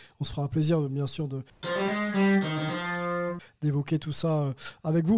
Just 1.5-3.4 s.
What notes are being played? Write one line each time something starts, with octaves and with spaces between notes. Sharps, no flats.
F3
G3
G#3
G3
D#3
D#3
F3